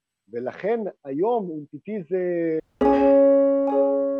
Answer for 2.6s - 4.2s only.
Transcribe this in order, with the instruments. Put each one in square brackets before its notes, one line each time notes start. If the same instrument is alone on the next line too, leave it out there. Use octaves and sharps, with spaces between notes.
[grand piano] C#4 [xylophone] G#4 C#5 G#5
[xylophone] G#4 C#5 G#5